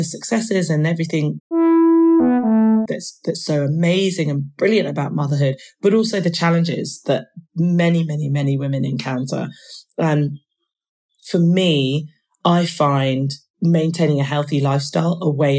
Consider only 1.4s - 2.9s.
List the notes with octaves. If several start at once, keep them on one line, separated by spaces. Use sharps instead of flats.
E4
B3
A3